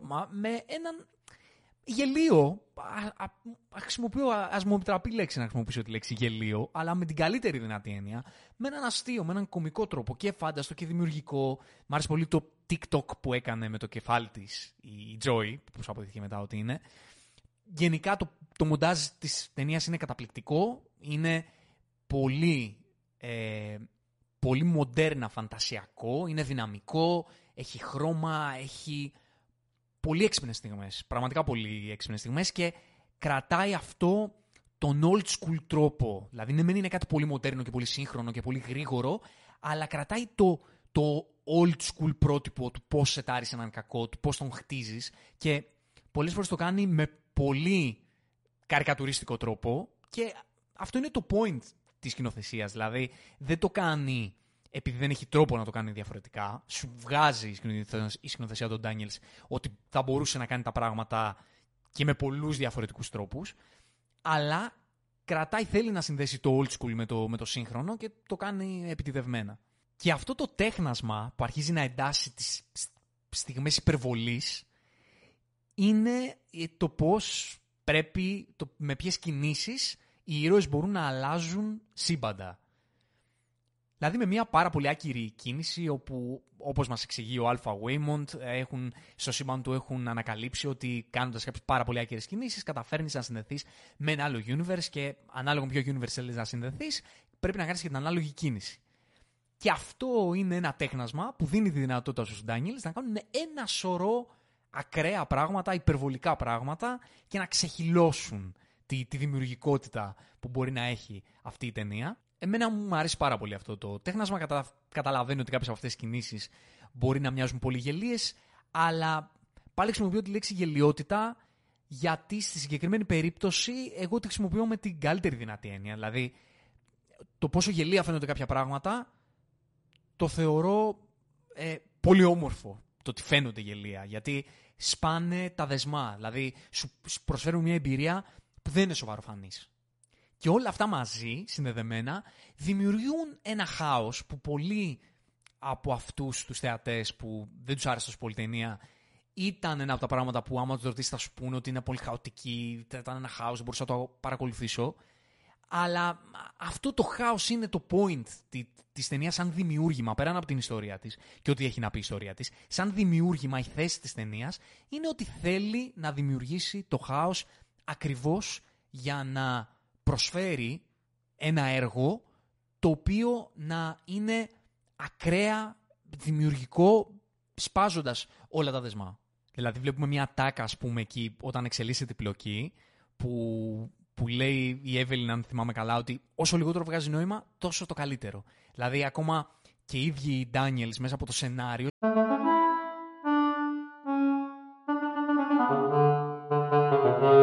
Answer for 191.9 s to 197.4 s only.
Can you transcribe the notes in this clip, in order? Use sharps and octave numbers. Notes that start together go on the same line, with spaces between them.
A3
A3
C#4
E4
D4
C#4
D4
D4
D4
D4
C#4
D4
B3
C#3
D3
D3
D3
C#3
B2
C#3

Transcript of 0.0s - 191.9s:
μα με έναν γελίο. Α, α, χρησιμοποιώ, ας μου επιτραπεί λέξη να χρησιμοποιήσω τη λέξη γελίο, αλλά με την καλύτερη δυνατή έννοια, με έναν αστείο, με έναν κομικό τρόπο και φάνταστο και δημιουργικό. Μ' άρεσε πολύ το TikTok που έκανε με το κεφάλι της η Joy, που αποδείχθηκε μετά ότι είναι. Γενικά το, το μοντάζ της ταινίας είναι καταπληκτικό. Είναι πολύ, ε, πολύ μοντέρνα φαντασιακό, είναι δυναμικό, έχει χρώμα, έχει πολύ έξυπνες στιγμές. Πραγματικά πολύ έξυπνες στιγμές και κρατάει αυτό τον old school τρόπο. Δηλαδή, ναι, είναι κάτι πολύ μοντέρνο και πολύ σύγχρονο και πολύ γρήγορο, αλλά κρατάει το, το old school πρότυπο του πώς σετάρεις έναν κακό, του πώς τον χτίζεις και πολλές φορές το κάνει με πολύ καρικατουριστικό τρόπο και αυτό είναι το point της σκηνοθεσίας. Δηλαδή, δεν το κάνει επειδή δεν έχει τρόπο να το κάνει διαφορετικά, σου βγάζει η σκηνοθεσία των Daniels ότι θα μπορούσε να κάνει τα πράγματα και με πολλούς διαφορετικούς τρόπους, αλλά κρατάει, θέλει να συνδέσει το old school με το, με το σύγχρονο και το κάνει επιτιδευμένα. Και αυτό το τέχνασμα που αρχίζει να εντάσσει τις στιγμές υπερβολής είναι το πώς πρέπει, το, με ποιες κινήσεις οι ήρωες μπορούν να αλλάζουν σύμπαντα. Δηλαδή με μια πάρα πολύ άκυρη κίνηση όπου όπως μας εξηγεί ο Alpha Waymond έχουν, στο σύμπαν του έχουν ανακαλύψει ότι κάνοντας κάποιες πάρα πολύ άκυρες κινήσεις καταφέρνεις να συνδεθείς με ένα άλλο universe και ανάλογα με ποιο universe θέλεις να συνδεθείς πρέπει να κάνεις και την ανάλογη κίνηση. Και αυτό είναι ένα τέχνασμα που δίνει τη δυνατότητα στους Daniels να κάνουν ένα σωρό ακραία πράγματα, υπερβολικά πράγματα και να ξεχυλώσουν τη, τη δημιουργικότητα που μπορεί να έχει αυτή η ταινία. Εμένα μου αρέσει πάρα πολύ αυτό το τέχνασμα. Κατα... Καταλαβαίνω ότι κάποιες από αυτές τις κινήσεις μπορεί να μοιάζουν πολύ γελίες, αλλά πάλι χρησιμοποιώ τη λέξη γελιότητα γιατί στη συγκεκριμένη περίπτωση εγώ τη χρησιμοποιώ με την καλύτερη δυνατή έννοια. Δηλαδή, το πόσο γελία φαίνονται κάποια πράγματα το θεωρώ ε, πολύ όμορφο το ότι φαίνονται γελία. Γιατί σπάνε τα δεσμά. Δηλαδή, σου προσφέρουν μια εμπειρία που δεν είναι σοβαροφανής. Και όλα αυτά μαζί, συνδεδεμένα, δημιουργούν ένα χάος που πολλοί από αυτούς τους θεατές που δεν τους άρεσε τόσο πολύ ταινία ήταν ένα από τα πράγματα που άμα τους ρωτήσεις θα σου πούνε ότι είναι πολύ χαοτική, ήταν ένα χάος, δεν μπορούσα να το παρακολουθήσω. Αλλά αυτό το χάος είναι το point της ταινίας σαν δημιούργημα, πέραν από την ιστορία της και ό,τι έχει να πει η ιστορία της. Σαν δημιούργημα η θέση της ταινίας είναι ότι θέλει να δημιουργήσει το χάος ακριβώς για να προσφέρει ένα έργο το οποίο να είναι ακραία δημιουργικό σπάζοντας όλα τα δεσμά. Δηλαδή βλέπουμε μια τάκα ας πούμε εκεί όταν εξελίσσεται η πλοκή που που λέει η Εύελιν, αν θυμάμαι καλά, ότι όσο λιγότερο βγάζει νόημα, τόσο το καλύτερο. Δηλαδή, ακόμα και οι ίδιοι οι Daniels μέσα από το σενάριο